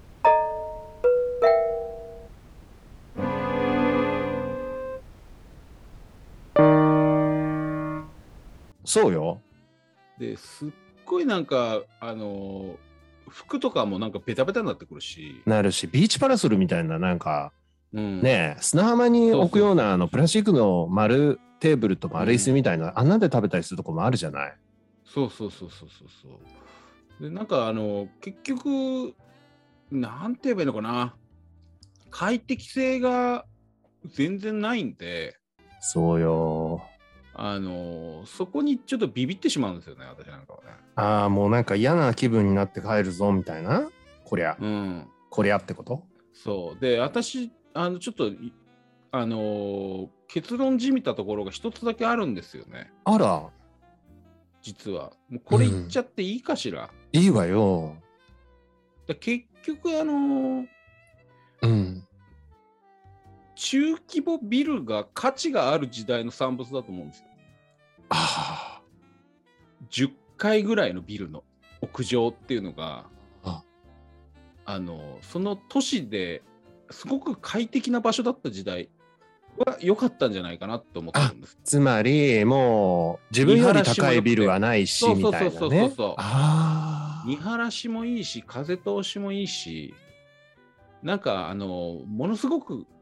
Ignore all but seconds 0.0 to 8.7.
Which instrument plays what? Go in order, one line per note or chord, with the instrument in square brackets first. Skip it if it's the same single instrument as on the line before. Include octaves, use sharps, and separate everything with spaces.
[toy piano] A4 D5 D#5 A#5
B4
A#4 E5 F#5 G5
[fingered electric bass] G2 C#3 [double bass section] B3 [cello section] D4 G#4 [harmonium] C5
[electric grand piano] D#3 D5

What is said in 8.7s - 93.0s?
そうよ。で、すっごいなんか、あの、服とかもなんかベタベタになってくるし、なるし、ビーチパラソルみたいな、なんか、うん、ね、砂浜に置くような、あの、プラスチックの丸テーブルと丸椅子みたいな、あんなんで食べたりするとこもあるじゃない？そうそうそうそうそうそう。で、なんかあの、結局、なんて言えばいいのかな。快適性が全然ないんで、そうよ。あの、そこにちょっとビビってしまうんですよね、私なんかはね。ああ、もうなんか嫌な気分になって帰るぞ、みたいな？こりゃ、うん。こりゃってこと？そう。で、私、あの、ちょっと、いあのー結論じみたところが一つだけあるんですよね、あら、実は。もうこれ言っちゃっていいかしら？いいわよ。で結局、あのーうん。中規模ビルが価値がある時代の産物だと思うんですよ。あ 10階ぐらいのビルの 屋上っていうのが、ああの、その都市ですごく快適な場所だった時代は良かったんじゃないかなって思ってるんです。つまり、もう、自分より高いビルはないし、見みたいなねそうそうそうそうそう。あ見晴らしもいいし、風通しもいいし、なんかあの、ものすごく、